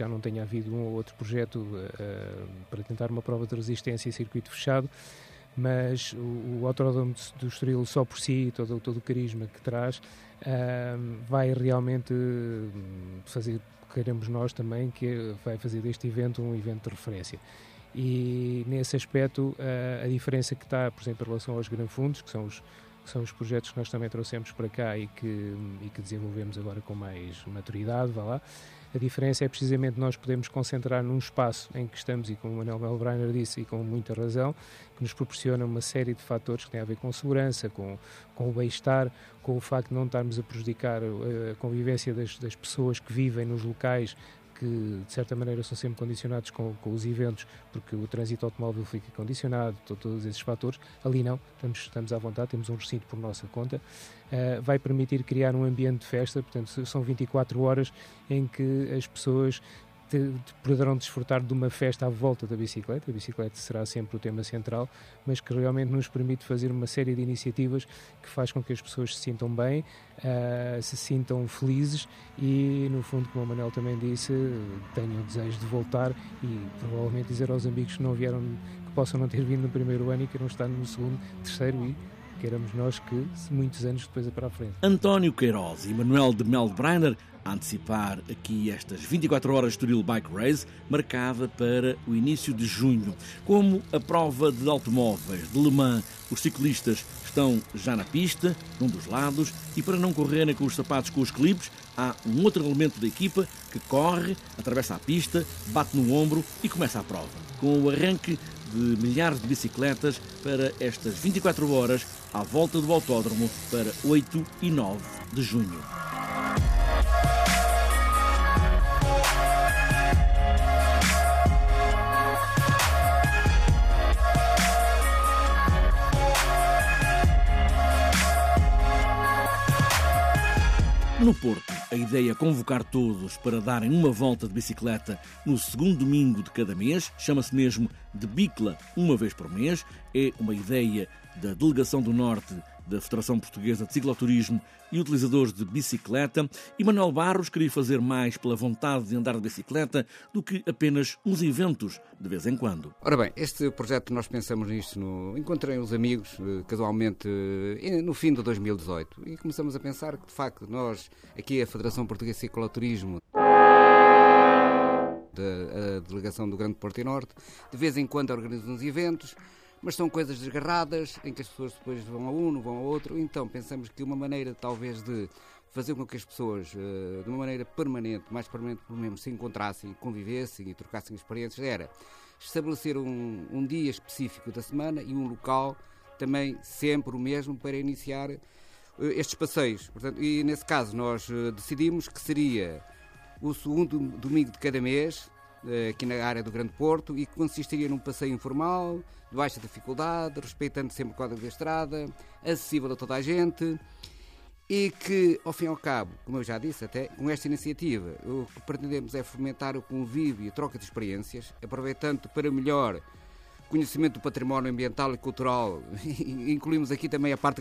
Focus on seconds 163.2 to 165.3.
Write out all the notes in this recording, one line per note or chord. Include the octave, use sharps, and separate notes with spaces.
G#1 E2 C4 G#4